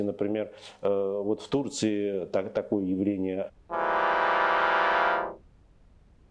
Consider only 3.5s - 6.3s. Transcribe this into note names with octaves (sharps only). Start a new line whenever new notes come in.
E3 F3 G3 G#3 A#3